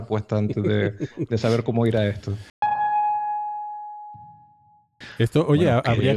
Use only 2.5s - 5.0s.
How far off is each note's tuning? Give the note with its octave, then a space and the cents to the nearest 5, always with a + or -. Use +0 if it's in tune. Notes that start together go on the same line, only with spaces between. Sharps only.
G#5 +15